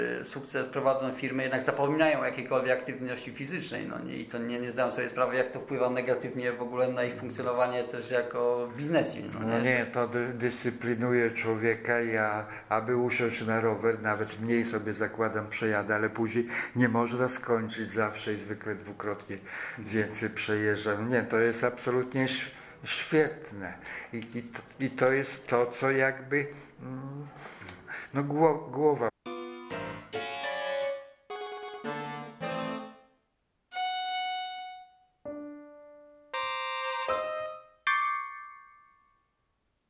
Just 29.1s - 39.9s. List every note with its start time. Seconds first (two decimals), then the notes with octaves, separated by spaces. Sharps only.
29.26 B3 F4 D6
29.70 A1 G2 A#4 C5 E5
30.13 C#4 F#4 A4 F5
30.43 C#5 D5 B5
31.30 G#4 F#5 C#6
31.84 D3 A#3 A4
32.41 E3 A3 C4 D5 D#6
33.73 F#5
35.25 D4
36.34 C5 A#5 D6
37.08 C5 D#5 E6
37.87 C#6 D6 G6 A6 C7 C#7